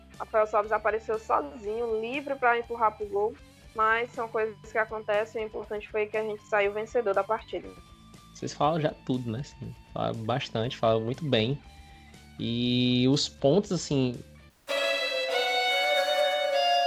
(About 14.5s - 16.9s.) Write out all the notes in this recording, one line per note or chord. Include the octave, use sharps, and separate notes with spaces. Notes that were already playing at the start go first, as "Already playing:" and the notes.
C#5 E5
C5
B4 F#5
C#5
D5
C#5
D5
C#5
D5
C#5
F5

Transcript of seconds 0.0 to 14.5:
Rafael Sobres apareceu sozinho, livre para empurrar para o gol, mas são coisas que acontecem. O importante foi que a gente saiu vencedor da partida. Vocês falam já tudo, né? Assim, falam bastante, falam muito bem. E os pontos, assim,